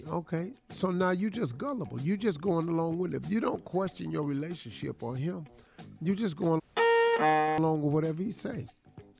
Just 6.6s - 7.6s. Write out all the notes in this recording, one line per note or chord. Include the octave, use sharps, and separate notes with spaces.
A#4
D#3